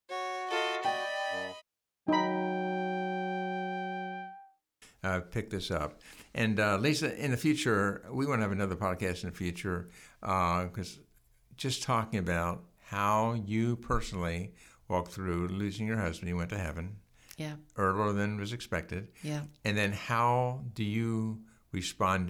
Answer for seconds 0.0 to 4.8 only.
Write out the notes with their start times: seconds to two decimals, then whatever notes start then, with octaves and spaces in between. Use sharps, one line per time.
0.10 F#4 C#5
0.50 F4 A4 D#5
0.85 D5 D#5 G5 B5
1.30 F#2
2.08 F#3 D#4 G5 B5